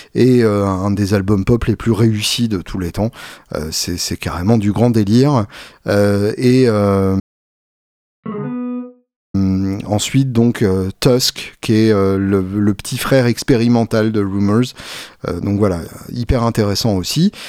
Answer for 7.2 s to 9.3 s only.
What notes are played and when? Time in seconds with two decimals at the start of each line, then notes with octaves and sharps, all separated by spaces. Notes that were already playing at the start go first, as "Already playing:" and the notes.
8.26 A3
8.32 G#3
8.38 D3
8.44 B3